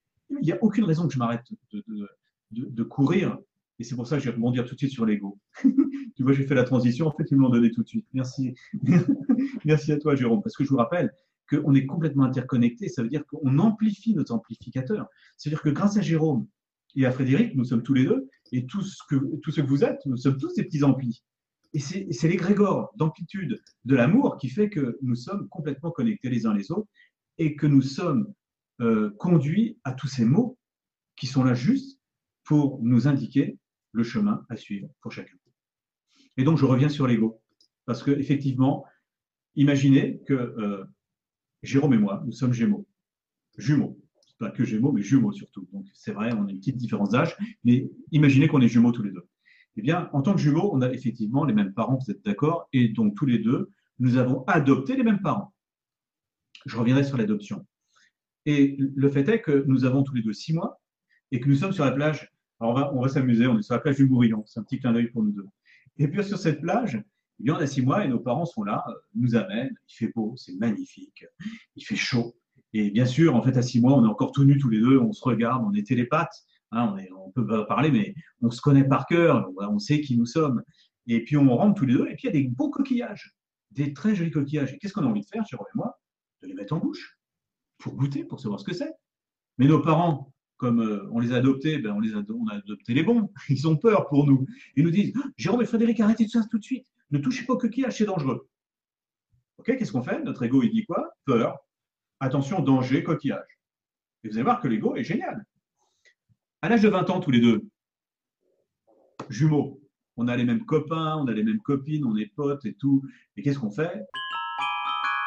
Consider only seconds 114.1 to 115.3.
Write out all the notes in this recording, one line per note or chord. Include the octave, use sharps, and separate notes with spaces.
C6 G#6 F#7 G7
A#5 E6 F7
G#5 B5 D6 D7 D#7 G7
D#6 E6 G7
C#6 D6 F#6 G#6 D7 D#7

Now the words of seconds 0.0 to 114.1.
il n'y a aucune raison que je m'arrête de, de, courir et c'est pour ça que je vais rebondir tout de suite sur l'ego. tu vois, j'ai fait la transition. En fait, ils me l'ont donné tout de suite. Merci. Merci à toi, Jérôme. Parce que je vous rappelle qu'on est complètement interconnectés. Ça veut dire qu'on amplifie nos amplificateurs. C'est-à-dire que grâce à Jérôme et à Frédéric, nous sommes tous les deux, et tous que, tous ceux que vous êtes, nous sommes tous des petits amplis. Et c'est l'égrégore d'amplitude de l'amour qui fait que nous sommes complètement connectés les uns les autres et que nous sommes euh, conduits à tous ces mots qui sont là juste pour nous indiquer le chemin à suivre pour chacun. Et donc, je reviens sur l'ego. Parce que, effectivement, imaginez que euh, Jérôme et moi, nous sommes gémeaux. Jumeaux. Pas que gémeaux, mais jumeaux surtout. Donc, c'est vrai, on a une petite différence d'âge, mais imaginez qu'on est jumeaux tous les deux. Eh bien, en tant que jumeaux, on a effectivement les mêmes parents, vous êtes d'accord, et donc tous les deux, nous avons adopté les mêmes parents. Je reviendrai sur l'adoption. Et le fait est que nous avons tous les deux six mois et que nous sommes sur la plage alors on va, on va s'amuser, on est sur la plage du Bourillon, c'est un petit clin d'œil pour nous deux. Et puis sur cette plage, eh bien, on a six mois et nos parents sont là, euh, nous amènent, il fait beau, c'est magnifique, il fait chaud. Et bien sûr, en fait, à six mois, on est encore tout nus tous les deux, on se regarde, on est télépathes, hein, on, est, on peut pas parler, mais on se connaît par cœur, on sait qui nous sommes. Et puis on rentre tous les deux, et puis il y a des beaux coquillages, des très jolis coquillages. Et qu'est-ce qu'on a envie de faire, Jérôme et moi? De les mettre en bouche, pour goûter, pour savoir ce que c'est. Mais nos parents, comme euh, on les a adoptés, ben on, les a, on a adopté les bons. Ils ont peur pour nous. Ils nous disent Jérôme et Frédéric, arrêtez ça tout de suite. Ne touchez pas au coquillage, c'est dangereux. Ok, qu'est-ce qu'on fait? Notre ego, il dit quoi? Peur. Attention, danger, coquillage. Et vous allez voir que l'ego est génial. À l'âge de 20 ans, tous les deux, jumeaux, on a les mêmes copains, on a les mêmes copines, on est potes et tout. Et qu'est-ce qu'on fait?